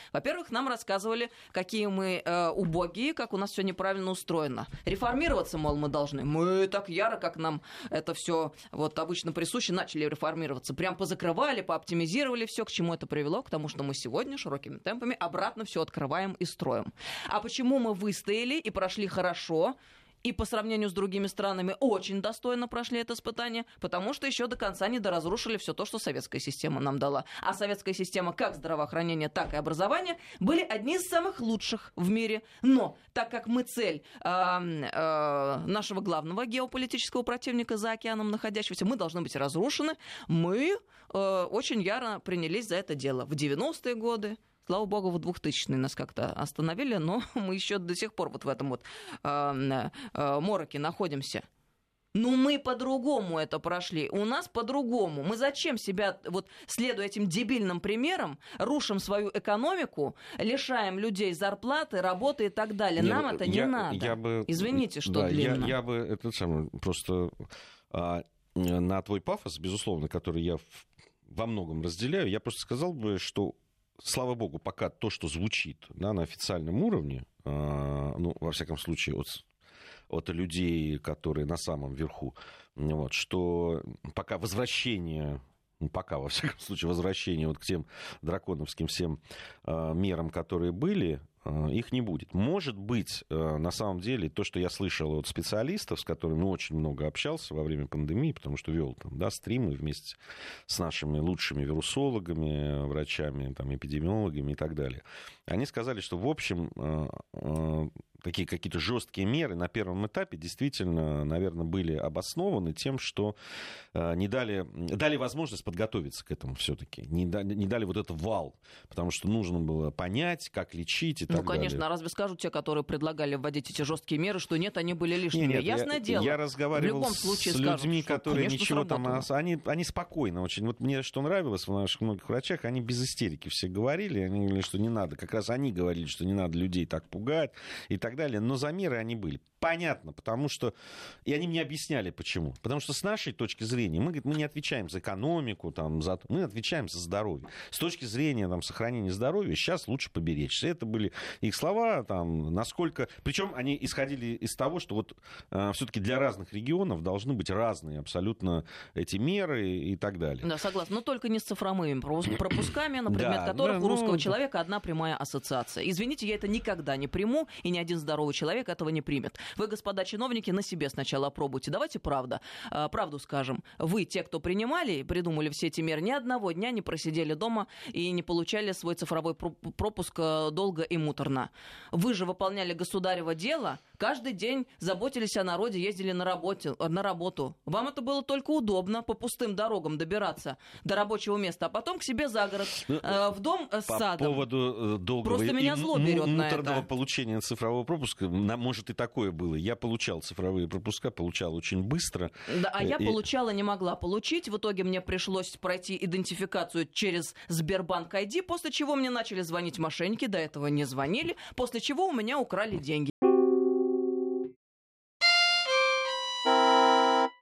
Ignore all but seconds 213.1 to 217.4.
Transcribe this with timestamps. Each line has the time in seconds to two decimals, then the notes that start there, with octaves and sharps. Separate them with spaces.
213.22 C4 F#4 G4
215.21 F5
215.67 C5 D6
216.06 B5
216.46 C4 E4 A#4